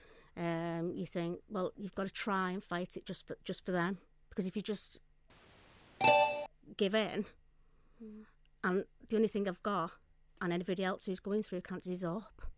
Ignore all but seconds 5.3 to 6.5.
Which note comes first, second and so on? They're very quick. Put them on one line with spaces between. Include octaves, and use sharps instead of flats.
G5 A5 D5